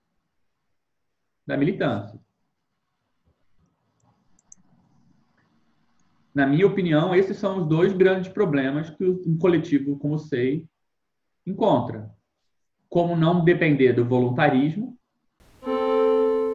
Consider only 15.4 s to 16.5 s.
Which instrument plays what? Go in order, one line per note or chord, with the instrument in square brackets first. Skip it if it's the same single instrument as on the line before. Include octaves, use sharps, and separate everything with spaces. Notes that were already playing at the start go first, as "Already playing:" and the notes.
[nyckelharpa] C4 A4